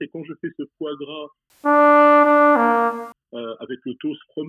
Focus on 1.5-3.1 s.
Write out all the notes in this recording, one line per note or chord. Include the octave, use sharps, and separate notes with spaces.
D4
D4
A#3